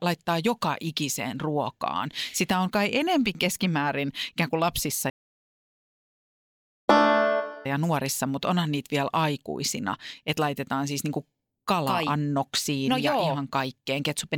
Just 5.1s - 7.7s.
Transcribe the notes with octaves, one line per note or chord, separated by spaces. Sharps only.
A3 D4